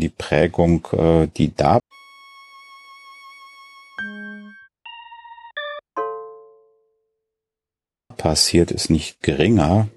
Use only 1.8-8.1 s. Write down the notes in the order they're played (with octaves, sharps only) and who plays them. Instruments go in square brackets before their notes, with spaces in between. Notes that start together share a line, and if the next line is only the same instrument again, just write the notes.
[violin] C#6
[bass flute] G#3 [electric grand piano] G6
[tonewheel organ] A#5
D5 D6
[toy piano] A4 C#5 F5 A5 C6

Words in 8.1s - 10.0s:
passiert, ist nicht geringer.